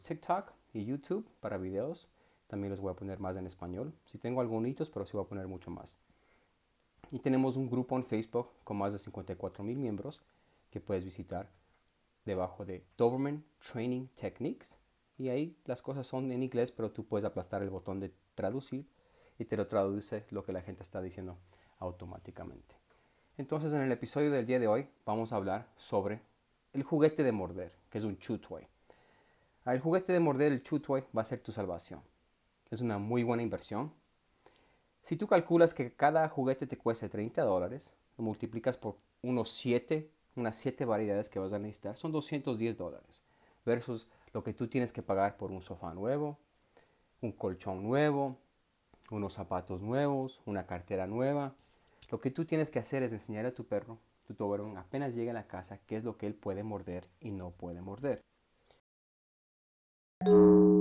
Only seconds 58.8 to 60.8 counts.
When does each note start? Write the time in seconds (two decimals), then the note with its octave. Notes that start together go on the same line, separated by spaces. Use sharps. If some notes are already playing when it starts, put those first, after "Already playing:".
60.21 F#3
60.26 G#4
60.31 D#4